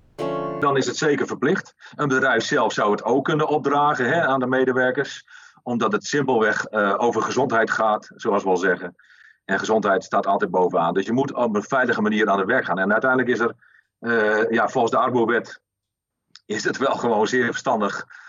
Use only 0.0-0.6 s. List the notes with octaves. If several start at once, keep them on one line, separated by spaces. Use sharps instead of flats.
D3 F3 A3 C#4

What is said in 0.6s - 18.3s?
dan is het zeker verplicht. Een bedrijf zelf zou het ook kunnen opdragen hè, aan de medewerkers, omdat het simpelweg over gezondheid gaat, zoals we al zeggen. En gezondheid staat altijd bovenaan. Dus je moet op een veilige manier aan het werk gaan. En uiteindelijk is er, ja, volgens de Arbo-wet, is het wel gewoon zeer verstandig